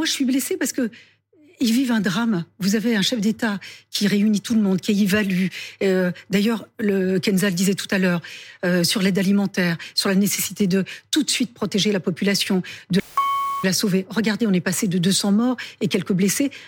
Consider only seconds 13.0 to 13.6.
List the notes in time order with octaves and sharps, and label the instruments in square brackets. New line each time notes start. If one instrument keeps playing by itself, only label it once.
[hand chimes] C#6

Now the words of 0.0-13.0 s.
Moi, je suis blessée parce que ils vivent un drame. Vous avez un chef d'État qui réunit tout le monde, qui évalue. Euh, D'ailleurs, le Kenza le disait tout à l'heure euh, sur l'aide alimentaire, sur la nécessité de tout de suite protéger la population, de